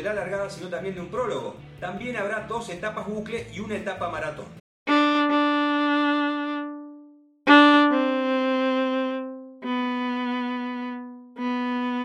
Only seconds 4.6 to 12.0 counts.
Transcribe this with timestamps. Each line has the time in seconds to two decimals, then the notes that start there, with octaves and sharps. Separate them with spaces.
4.87 D4
5.30 D4
7.47 D4
7.91 C4
9.64 B3
11.38 B3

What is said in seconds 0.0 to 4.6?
de la largada, sino también de un prólogo. También habrá dos etapas bucle y una etapa maratón.